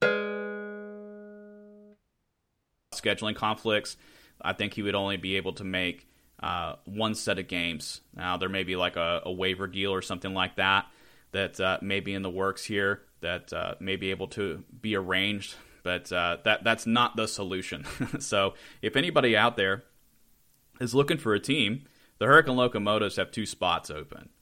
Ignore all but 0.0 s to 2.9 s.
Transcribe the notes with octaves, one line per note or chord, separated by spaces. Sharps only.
G#3 B4 D5